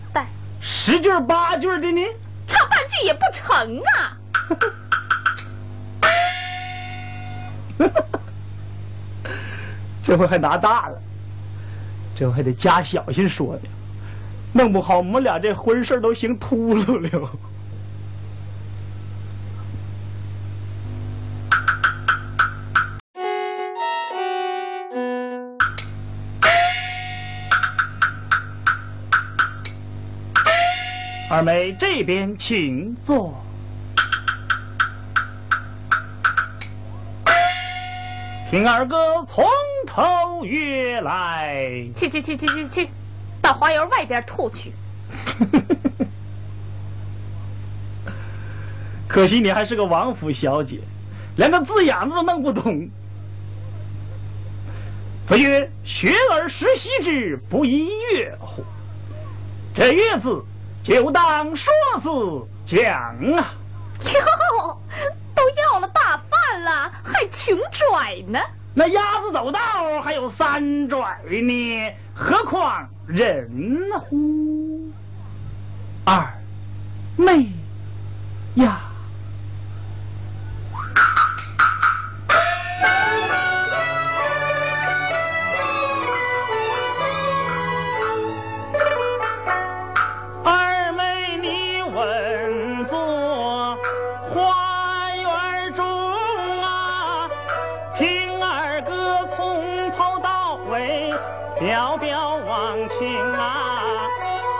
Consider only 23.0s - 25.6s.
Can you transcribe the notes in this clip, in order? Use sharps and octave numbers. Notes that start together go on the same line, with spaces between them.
F#4 G#4
E5 A#5
F#4 G4
B3